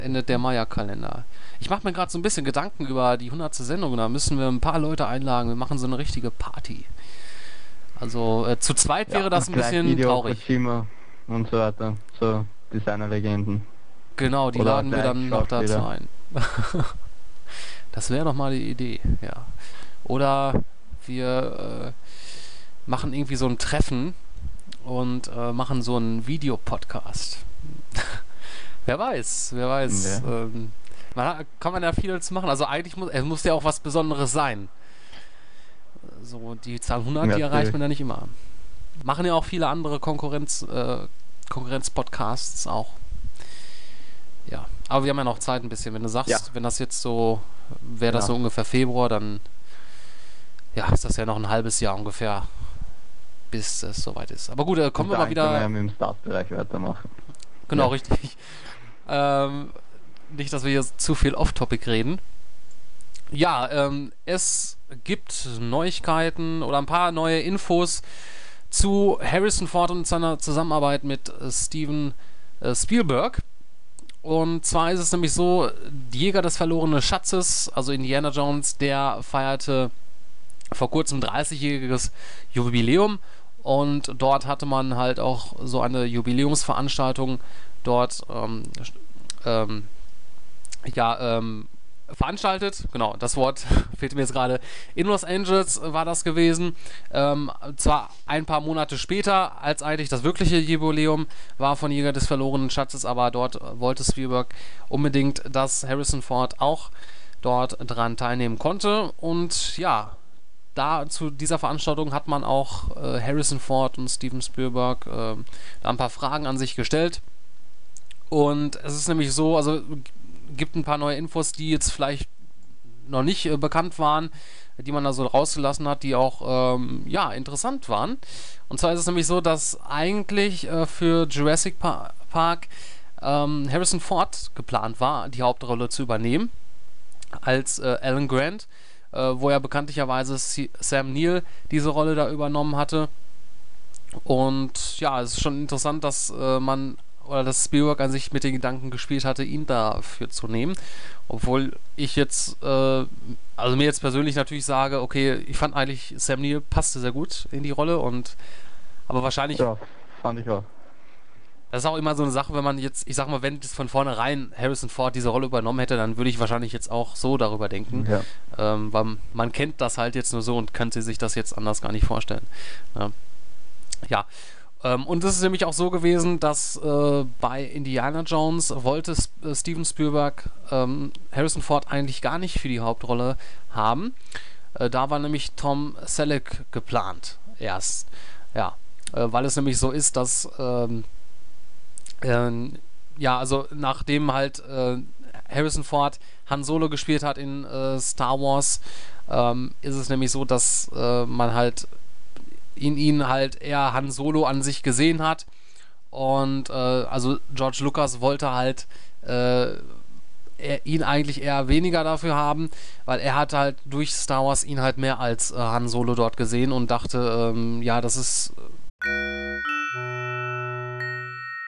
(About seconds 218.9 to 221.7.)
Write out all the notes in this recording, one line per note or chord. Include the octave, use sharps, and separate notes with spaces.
C#2 F#6 A#6 D7
D4 E6 E7
B2
A#6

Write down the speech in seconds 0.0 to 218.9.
endet der Maya-Kalender. Ich mache mir gerade so ein bisschen Gedanken über die 100. Sendung. Da müssen wir ein paar Leute einladen. Wir machen so eine richtige Party. Also äh, zu zweit wäre das ein bisschen Video traurig. Kojima und so weiter. So Designer-Legenden. Genau, die Oder laden wir dann noch dazu ein. das wäre noch mal die Idee, ja. Oder wir äh, machen irgendwie so ein Treffen und äh, machen so einen Videopodcast. wer weiß, wer weiß. Ja. Ähm, man, kann man ja viel zu machen. Also eigentlich muss, es muss ja auch was Besonderes sein. So, die Zahl 100, ja, die erreicht man ja nicht immer. Machen ja auch viele andere Konkurrenz, äh, Konkurrenz-Podcasts auch. Ja, aber wir haben ja noch Zeit ein bisschen. Wenn du sagst, ja. wenn das jetzt so, wäre das so ungefähr Februar, dann ja, ist das ja noch ein halbes Jahr ungefähr, bis es soweit ist. Aber gut, äh, kommen wir mal wieder. Können wir dem Startbereich weitermachen. Genau, ja. richtig. Ähm, nicht, dass wir hier zu viel off-topic reden. Ja, ähm, es gibt Neuigkeiten oder ein paar neue Infos zu Harrison Ford und seiner Zusammenarbeit mit äh, Steven äh, Spielberg. Und zwar ist es nämlich so, Jäger des verlorenen Schatzes, also Indiana Jones, der feierte vor kurzem 30-jähriges Jubiläum und dort hatte man halt auch so eine Jubiläumsveranstaltung dort ähm, ähm, ja, ähm, veranstaltet. Genau, das Wort fehlt mir jetzt gerade. In Los Angeles war das gewesen. Ähm, zwar ein paar Monate später, als eigentlich das wirkliche Jubiläum war von Jäger des verlorenen Schatzes, aber dort wollte Spielberg unbedingt, dass Harrison Ford auch dort dran teilnehmen konnte. Und ja, da zu dieser Veranstaltung hat man auch äh, Harrison Ford und Steven Spielberg äh, da ein paar Fragen an sich gestellt. Und es ist nämlich so, also gibt ein paar neue Infos, die jetzt vielleicht noch nicht äh, bekannt waren, die man da so rausgelassen hat, die auch ähm, ja interessant waren. Und zwar ist es nämlich so, dass eigentlich äh, für Jurassic pa Park ähm, Harrison Ford geplant war, die Hauptrolle zu übernehmen als äh, Alan Grant äh, wo ja bekanntlicherweise Sam Neill diese Rolle da übernommen hatte. Und ja, es ist schon interessant, dass äh, man oder dass Spielberg an sich mit den Gedanken gespielt hatte, ihn dafür zu nehmen. Obwohl ich jetzt, äh, also mir jetzt persönlich natürlich sage, okay, ich fand eigentlich Sam Neill passte sehr gut in die Rolle und aber wahrscheinlich. Ja, fand ich auch. Das ist auch immer so eine Sache, wenn man jetzt, ich sag mal, wenn das von vornherein Harrison Ford diese Rolle übernommen hätte, dann würde ich wahrscheinlich jetzt auch so darüber denken. Ja. Ähm, weil man kennt das halt jetzt nur so und könnte sich das jetzt anders gar nicht vorstellen. Ja. ja. Ähm, und es ist nämlich auch so gewesen, dass äh, bei Indiana Jones wollte S äh, Steven Spielberg ähm, Harrison Ford eigentlich gar nicht für die Hauptrolle haben. Äh, da war nämlich Tom Selleck geplant erst. Ja, äh, weil es nämlich so ist, dass ähm, ähm, ja, also nachdem halt äh, Harrison Ford Han Solo gespielt hat in Star Wars, ähm, ist es nämlich so, dass man halt in ihn halt eher Han Solo an sich gesehen hat. Und äh, also George Lucas wollte halt äh, er, ihn eigentlich eher weniger dafür haben, weil er hat halt durch Star Wars ihn halt mehr als äh, Han Solo dort gesehen und dachte, ähm, ja, das ist